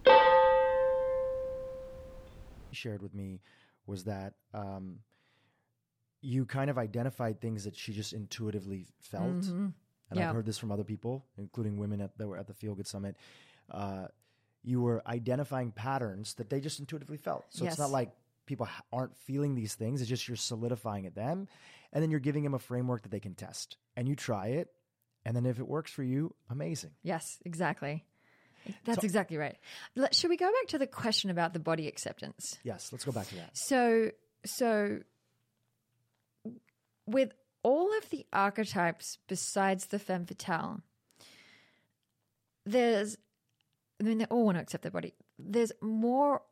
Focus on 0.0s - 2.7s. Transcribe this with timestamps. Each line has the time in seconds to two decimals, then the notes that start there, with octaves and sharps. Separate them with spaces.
0.07 C5 A5